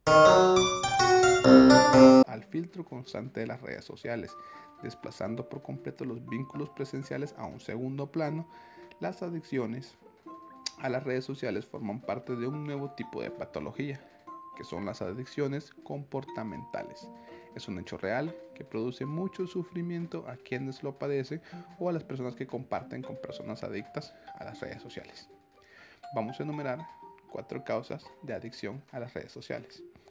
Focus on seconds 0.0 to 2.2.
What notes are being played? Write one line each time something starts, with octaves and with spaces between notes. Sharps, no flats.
D#3
F#3
D6
G5
F#4
F5
C2
D4
C3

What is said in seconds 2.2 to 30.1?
al filtro constante de las redes sociales, desplazando por completo los vínculos presenciales a un segundo plano. Las adicciones, a las redes sociales forman parte de un nuevo tipo de patología, que son las adicciones comportamentales. Es un hecho real que produce mucho sufrimiento a quienes lo padecen o a las personas que comparten con personas adictas a las redes sociales. Vamos a enumerar cuatro causas de adicción a las redes sociales.